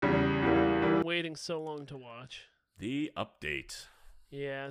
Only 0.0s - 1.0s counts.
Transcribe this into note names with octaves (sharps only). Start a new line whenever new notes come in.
E2 C#3 G3
E2 E3 G3 A#3
E3 G3 A#3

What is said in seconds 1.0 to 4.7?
waiting so long to watch. The update. Yeah.